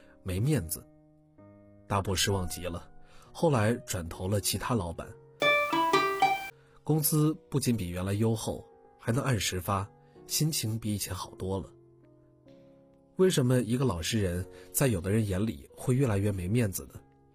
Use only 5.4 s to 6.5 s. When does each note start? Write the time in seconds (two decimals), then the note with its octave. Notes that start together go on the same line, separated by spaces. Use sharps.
5.42 D5
5.72 E4
5.93 G4
6.22 G5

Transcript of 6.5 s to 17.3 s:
工资不仅比原来优厚，还能按时发，心情比以前好多了。为什么一个老实人在有的人眼里会越来越没面子呢？